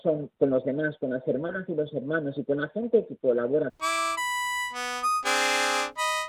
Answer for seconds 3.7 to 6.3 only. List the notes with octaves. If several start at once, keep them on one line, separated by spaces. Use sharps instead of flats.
E4 D6
B5
B3
D#6
C4 D4 G#4
D#5 B5